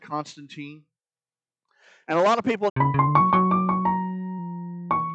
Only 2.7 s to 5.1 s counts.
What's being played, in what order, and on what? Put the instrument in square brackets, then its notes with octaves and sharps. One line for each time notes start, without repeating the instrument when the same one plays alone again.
[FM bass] C3
[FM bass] C#3 [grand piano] B5
[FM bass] C#3 [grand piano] C6
[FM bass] D3
[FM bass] F#3 [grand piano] C#6
[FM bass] F#3 [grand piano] C#6
[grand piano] D6
C#6
A#5
[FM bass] F3
[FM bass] E3 [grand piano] C#6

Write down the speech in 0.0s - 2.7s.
Constantine. And a lot of people